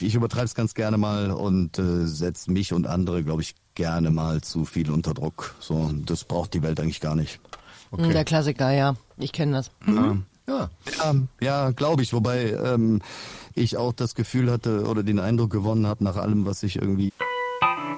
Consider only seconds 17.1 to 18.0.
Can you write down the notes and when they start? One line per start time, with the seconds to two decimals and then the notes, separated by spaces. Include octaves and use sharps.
17.21 B4 B5
17.62 F3 G5 A5 B5 D#6
17.77 C#3 E3 D4 E4 B5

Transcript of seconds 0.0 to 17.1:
Ich übertreibe es ganz gerne mal und äh, setze mich und andere, glaube ich, gerne mal zu viel unter Druck. So, das braucht die Welt eigentlich gar nicht. Der Klassiker, ja. Ich kenne das. Ja. Ja, ja glaube ich. Wobei ähm, ich auch das Gefühl hatte oder den Eindruck gewonnen habe nach allem, was ich irgendwie